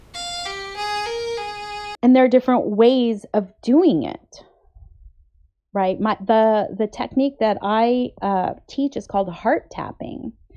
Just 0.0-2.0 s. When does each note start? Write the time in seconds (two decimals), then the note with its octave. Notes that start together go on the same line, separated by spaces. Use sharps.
0.14 F5
0.46 G4
0.76 G#4
1.06 A#4
1.37 G#4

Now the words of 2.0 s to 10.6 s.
And there are different ways of doing it. Right? My, the, the technique that I uh, teach is called heart tapping